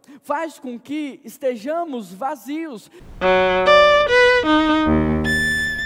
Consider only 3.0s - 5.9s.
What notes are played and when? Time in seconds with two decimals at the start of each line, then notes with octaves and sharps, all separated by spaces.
3.22 F#3
3.66 D5
4.10 B4
4.47 D#4
4.87 D#2
5.26 A6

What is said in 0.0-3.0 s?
faz com que estejamos vazios.